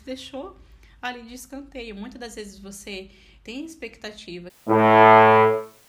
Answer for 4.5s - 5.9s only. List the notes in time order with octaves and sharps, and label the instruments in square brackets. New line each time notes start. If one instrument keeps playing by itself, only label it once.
[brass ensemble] A2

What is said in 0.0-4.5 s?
deixou ali de escanteio. Muitas das vezes você tem expectativa